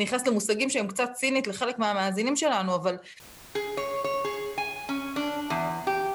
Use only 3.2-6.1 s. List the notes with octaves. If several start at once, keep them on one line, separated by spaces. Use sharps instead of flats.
G#4
C#5
C#5
G#4
G#5
C#4
D4
E2
G4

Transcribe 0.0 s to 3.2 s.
נכנסת למושגים שהם קצת צינית לחלק מהמאזינים שלנו, אבל